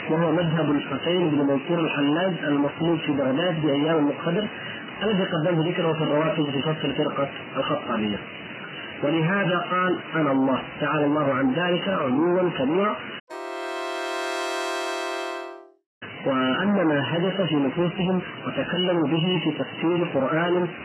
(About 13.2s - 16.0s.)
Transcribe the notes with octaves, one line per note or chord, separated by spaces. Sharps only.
D#4 F4 G4 C5 E5